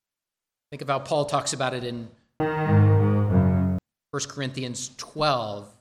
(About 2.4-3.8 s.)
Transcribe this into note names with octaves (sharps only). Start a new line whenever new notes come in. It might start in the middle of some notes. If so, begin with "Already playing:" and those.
Already playing: D#3
G#2
G#2
F#2 C#3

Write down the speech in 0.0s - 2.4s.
Think of how Paul talks about it in